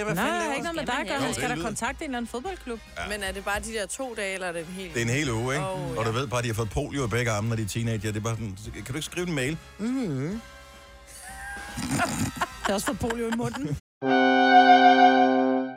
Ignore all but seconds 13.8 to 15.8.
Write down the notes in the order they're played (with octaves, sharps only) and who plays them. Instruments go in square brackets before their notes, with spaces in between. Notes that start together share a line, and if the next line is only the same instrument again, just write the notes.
[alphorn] C3 [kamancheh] F#5 G5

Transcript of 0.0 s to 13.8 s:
Hvad Nej, fanden laver har ikke noget med dig at gøre. Han skal da kontakte en eller anden fodboldklub. Ja. Men er det bare de der to dage, eller er det en hel Det er en hel uge, ikke? Åh, Og du ja. ved bare, at de har fået polio i begge arme, når de er teenager. Det er bare sådan, kan du ikke skrive en mail? Det er også for polio i munden.